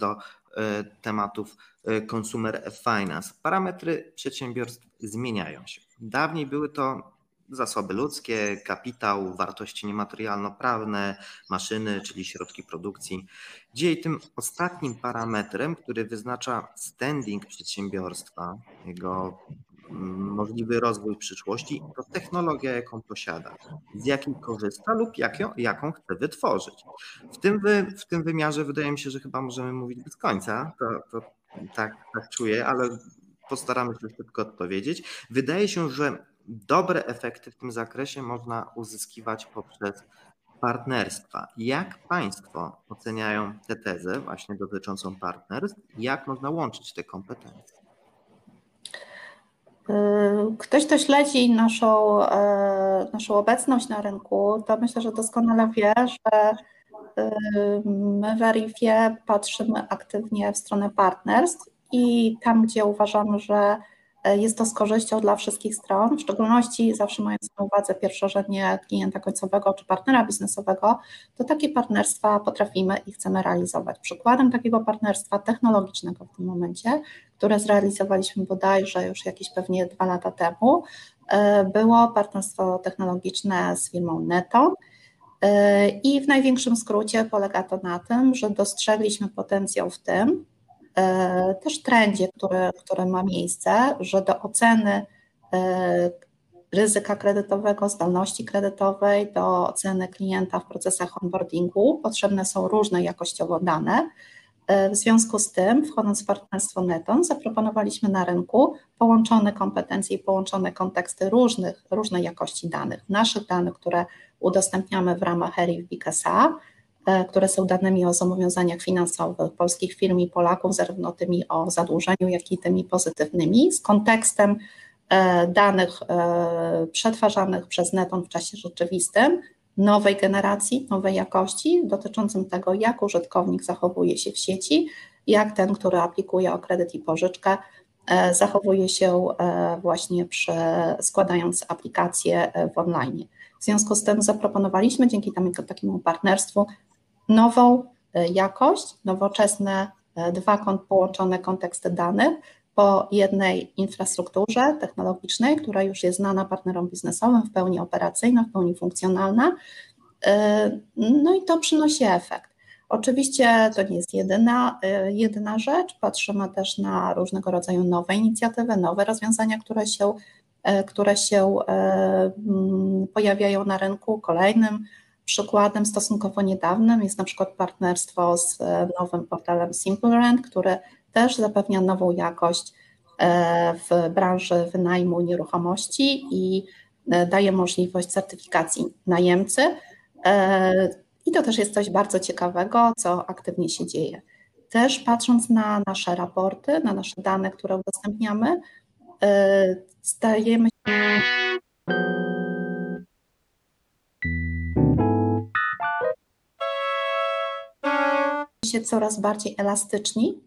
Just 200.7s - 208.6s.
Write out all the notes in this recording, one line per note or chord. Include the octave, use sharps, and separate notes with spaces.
G#3 B3
F#4
F3 F#3 B3 G#4 G6
E2 B6
D2 B2 D#3 B3 C4 D4
G#2 B3 E4 A4 G#5
D#6 E6 F#6 A6 A#6
F5 A5 D6 F#6
B4 C5 D#5
C#5 E5
C#4 D4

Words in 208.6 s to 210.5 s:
się coraz bardziej elastyczni